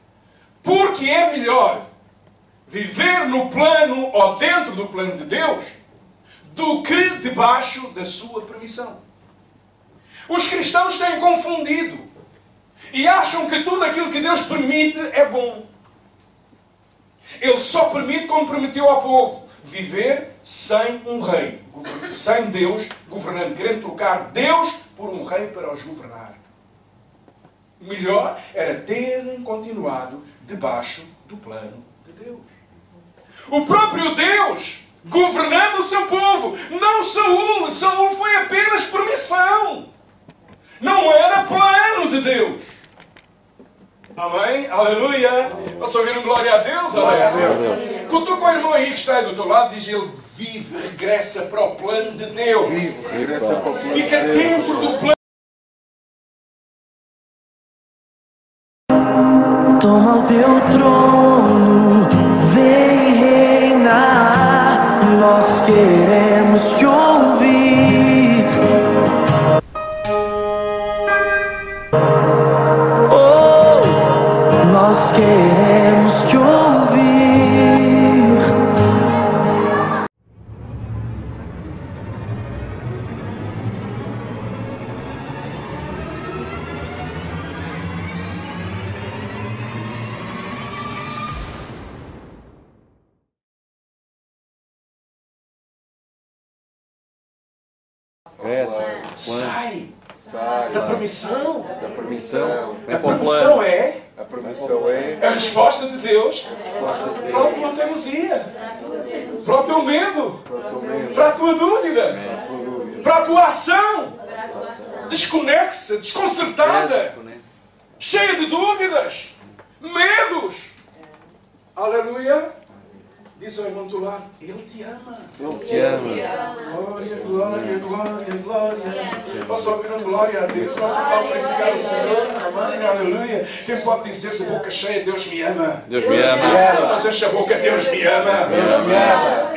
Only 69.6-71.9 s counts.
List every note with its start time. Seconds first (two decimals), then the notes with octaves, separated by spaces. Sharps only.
69.75 D#5 D#6
70.05 G#3 G#4
71.07 G4 D6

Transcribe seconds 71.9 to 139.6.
Oh, nós queremos Plano. Sai Sai. da permissão. Da permissão. A permissão é A permissão é. a resposta de Deus para a tua teimosia, para o teu medo, Para a tua dúvida, Para a tua dúvida. para a tua ação desconexa, desconcertada, cheia de dúvidas, medos. Aleluia. Diz ao irmão do teu lado, Ele te ama. Ele te ama. Glória, glória, glória, glória. Posso ouvir um glória a Deus? Posso glorificar o Senhor? Amém, aleluia. Quem pode dizer de boca cheia, Deus me ama? Deus me ama. Mas enche a boca, Deus me ama. Deus me ama.